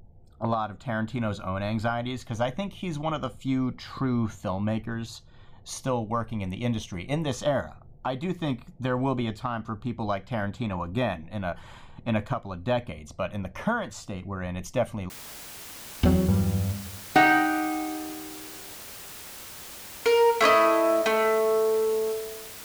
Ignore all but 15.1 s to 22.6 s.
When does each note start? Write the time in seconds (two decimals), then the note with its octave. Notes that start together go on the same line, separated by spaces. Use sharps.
16.03 E2 F#3 C4
16.28 G2 G3
17.16 D#4 G4 F#5
20.06 A#4
20.41 A3 E4 D5 D#5
21.06 A3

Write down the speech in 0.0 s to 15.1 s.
a lot of tarantino's own anxieties because i think he's one of the few true filmmakers still working in the industry in this era i do think there will be a time for people like tarantino again in a in a couple of decades but in the current state we're in it's definitely a